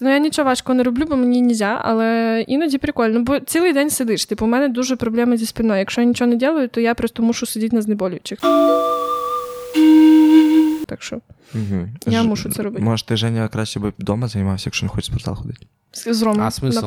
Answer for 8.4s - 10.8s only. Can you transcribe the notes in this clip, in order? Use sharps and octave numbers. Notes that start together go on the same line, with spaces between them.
D4 F4 E5 D6
B4
D#4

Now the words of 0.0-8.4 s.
Ну, я нічого важкого не роблю, бо мені нельзя, але іноді прикольно. Бо цілий день сидиш. Типу, у мене дуже проблеми зі спиною. Якщо я нічого не делаю, то я просто мушу сидіти на знеболюючих.